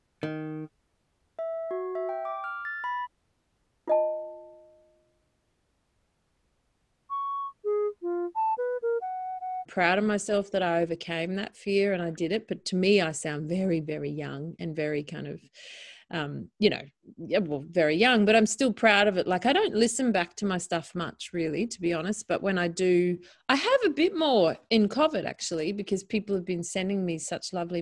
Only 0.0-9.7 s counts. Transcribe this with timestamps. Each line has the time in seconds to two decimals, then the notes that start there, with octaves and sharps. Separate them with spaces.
0.23 D#3
1.39 E5
1.71 F#4
1.95 E5
2.09 G5
2.25 D6
2.44 F6
2.65 A6
2.84 B5
3.87 F4 D#5 A5
7.10 C#6
7.64 G#4
8.02 F4
8.36 A5
8.58 B4
8.82 A#4
9.01 F#5
9.41 F#5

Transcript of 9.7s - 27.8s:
proud of myself that I overcame that fear and I did it. But to me, I sound very, very young and very kind of um, you know, yeah, well, very young, but I'm still proud of it. Like I don't listen back to my stuff much, really, to be honest. But when I do, I have a bit more in COVID actually, because people have been sending me such lovely